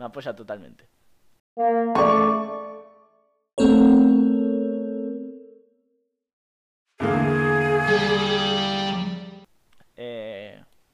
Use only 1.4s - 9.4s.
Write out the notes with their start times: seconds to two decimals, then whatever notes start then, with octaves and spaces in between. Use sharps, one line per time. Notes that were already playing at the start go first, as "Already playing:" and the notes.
1.57 A#3
1.95 A3 D5 C#6
3.58 A3 B3 C4 A4 A#4 C#5
7.00 E2 D3 A#3 G#4
7.88 G3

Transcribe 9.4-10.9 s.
Eh,